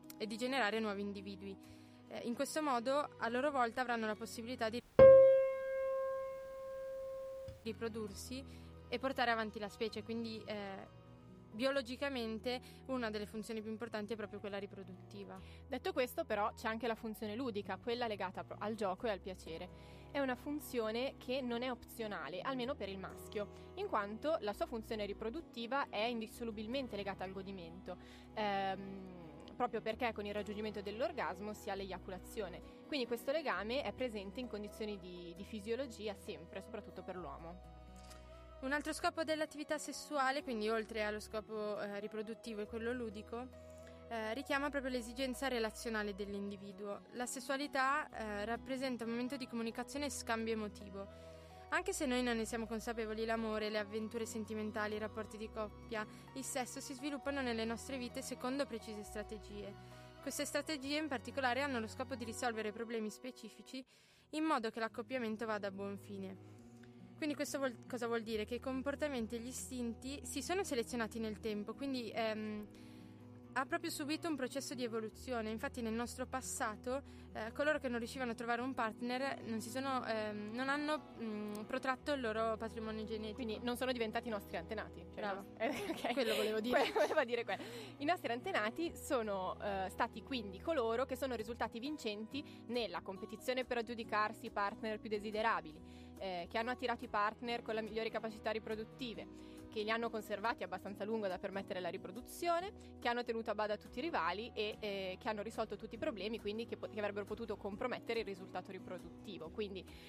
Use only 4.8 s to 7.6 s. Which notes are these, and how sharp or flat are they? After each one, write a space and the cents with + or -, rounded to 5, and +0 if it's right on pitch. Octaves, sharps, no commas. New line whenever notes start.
C5 +30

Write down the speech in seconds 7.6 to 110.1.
riprodursi e portare avanti la specie, quindi eh, biologicamente una delle funzioni più importanti è proprio quella riproduttiva. Detto questo, però, c'è anche la funzione ludica, quella legata al gioco e al piacere. È una funzione che non è opzionale, almeno per il maschio, in quanto la sua funzione riproduttiva è indissolubilmente legata al godimento. Ehm, proprio perché con il raggiungimento dell'orgasmo si ha l'eiaculazione. Quindi questo legame è presente in condizioni di, di fisiologia sempre, soprattutto per l'uomo. Un altro scopo dell'attività sessuale, quindi oltre allo scopo eh, riproduttivo e quello ludico, eh, richiama proprio l'esigenza relazionale dell'individuo. La sessualità eh, rappresenta un momento di comunicazione e scambio emotivo. Anche se noi non ne siamo consapevoli, l'amore, le avventure sentimentali, i rapporti di coppia, il sesso si sviluppano nelle nostre vite secondo precise strategie. Queste strategie in particolare hanno lo scopo di risolvere problemi specifici in modo che l'accoppiamento vada a buon fine. Quindi questo vuol, cosa vuol dire? Che i comportamenti e gli istinti si sono selezionati nel tempo, quindi ehm, ha proprio subito un processo di evoluzione. Infatti, nel nostro passato, eh, coloro che non riuscivano a trovare un partner non, sono, eh, non hanno mh, protratto il loro patrimonio genetico. Quindi non sono diventati i nostri antenati. Cioè Bravo. no? Eh, ok. Quello volevo dire. Voleva dire quello. I nostri antenati sono eh, stati quindi coloro che sono risultati vincenti nella competizione per aggiudicarsi i partner più desiderabili, eh, che hanno attirato i partner con le migliori capacità riproduttive che li hanno conservati abbastanza lungo da permettere la riproduzione, che hanno tenuto a bada tutti i rivali e eh, che hanno risolto tutti i problemi, quindi che, che, avrebbero potuto compromettere il risultato riproduttivo, quindi